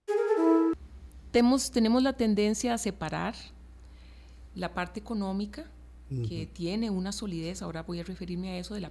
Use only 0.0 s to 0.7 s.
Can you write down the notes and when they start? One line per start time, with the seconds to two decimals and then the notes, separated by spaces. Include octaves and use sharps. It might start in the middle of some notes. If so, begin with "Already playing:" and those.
0.08 G#4
0.17 A#4
0.27 A4
0.37 E4